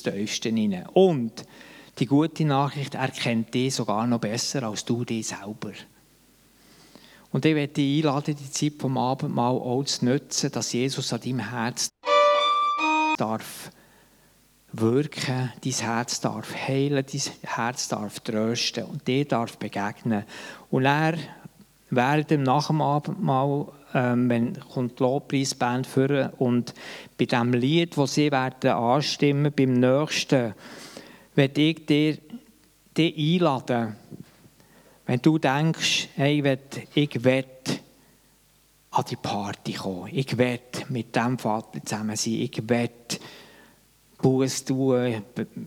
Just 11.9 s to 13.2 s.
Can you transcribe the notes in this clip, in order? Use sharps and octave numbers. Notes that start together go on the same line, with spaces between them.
B4 D5
D6
D#4 D#6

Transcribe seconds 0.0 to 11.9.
Tiefste hinein. Und die gute Nachricht, er kennt dich sogar noch besser als du dich selber. Und ich möchte dich einladen, die Zeit vom Abendmahl auch zu nutzen, dass Jesus an deinem Herz